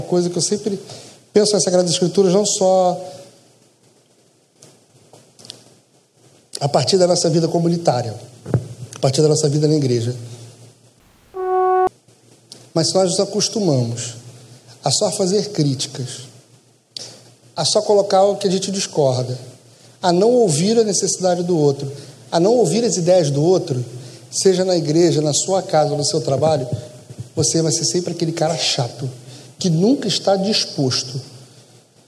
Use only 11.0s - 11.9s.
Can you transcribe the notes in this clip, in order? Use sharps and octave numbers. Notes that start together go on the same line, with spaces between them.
F#4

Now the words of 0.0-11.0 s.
coisa que eu sempre penso nas Sagradas Escrituras, não só a partir da nossa vida comunitária, a partir da nossa vida na igreja.